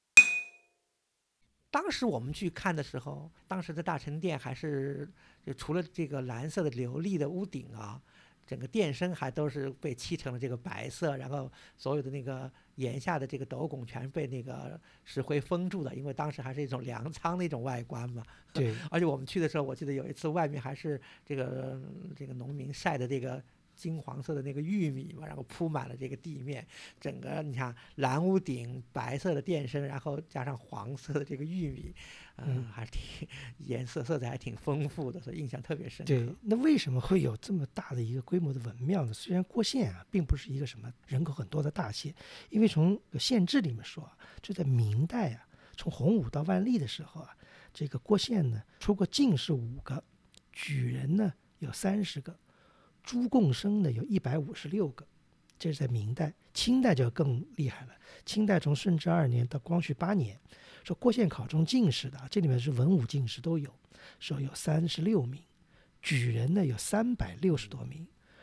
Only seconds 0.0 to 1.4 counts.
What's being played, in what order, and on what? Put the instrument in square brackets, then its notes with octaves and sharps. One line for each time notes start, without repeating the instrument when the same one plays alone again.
[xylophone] D#7